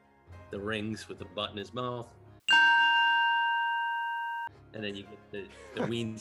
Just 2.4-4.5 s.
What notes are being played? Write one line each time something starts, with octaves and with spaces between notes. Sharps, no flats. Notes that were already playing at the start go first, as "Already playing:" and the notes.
A#5 G6 F7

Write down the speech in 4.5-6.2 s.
and then you get the the weens.